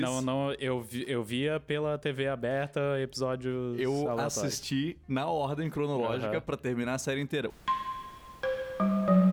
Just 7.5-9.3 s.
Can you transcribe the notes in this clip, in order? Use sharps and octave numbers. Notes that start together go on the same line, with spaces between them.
C6
C5
G3
F#3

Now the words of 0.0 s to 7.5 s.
Não, não, eu, vi- eu via pela TV aberta episódios Eu assisti na ordem cronológica Aham. pra terminar a série inteira.